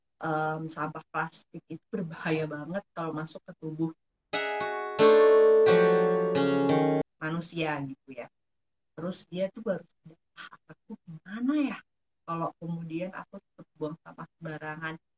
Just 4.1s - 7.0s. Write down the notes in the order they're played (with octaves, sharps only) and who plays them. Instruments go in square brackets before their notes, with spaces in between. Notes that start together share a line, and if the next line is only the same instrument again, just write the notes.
[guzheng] G#4 D#5 E5 F#5 G#5 A#5
F#4
A3 D4 D#4 A4 C5 C#5
F3 F#3 F#4 G4
C#3 C#4
D#3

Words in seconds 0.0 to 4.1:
um, sampah plastik itu berbahaya banget kalau masuk ke tubuh